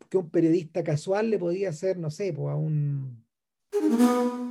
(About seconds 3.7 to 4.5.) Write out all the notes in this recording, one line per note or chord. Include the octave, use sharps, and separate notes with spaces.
G#4
D#4
A#3
B3